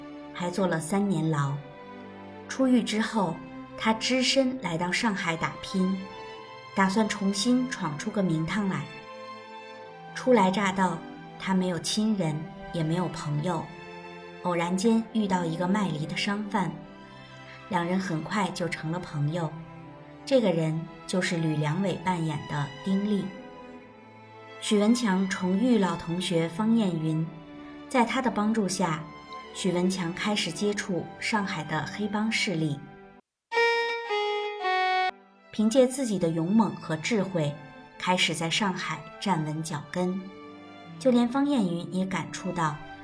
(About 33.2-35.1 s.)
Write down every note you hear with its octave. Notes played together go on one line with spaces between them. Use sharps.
A#4
G#4
F#4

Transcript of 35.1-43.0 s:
凭借自己的勇猛和智慧，开始在上海站稳脚跟。就连方艳云也感触到，